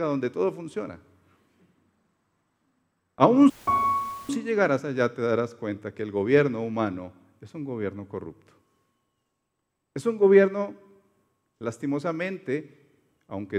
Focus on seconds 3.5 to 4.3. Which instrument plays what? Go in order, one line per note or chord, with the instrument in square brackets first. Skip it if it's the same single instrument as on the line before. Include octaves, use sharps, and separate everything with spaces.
[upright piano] C#6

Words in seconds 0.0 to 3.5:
donde todo funciona. Aún